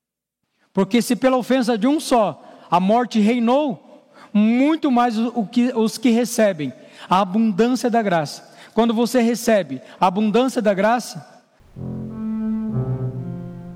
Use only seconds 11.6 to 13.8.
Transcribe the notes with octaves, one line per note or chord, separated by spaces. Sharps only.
F1
A3
B1 C3
F3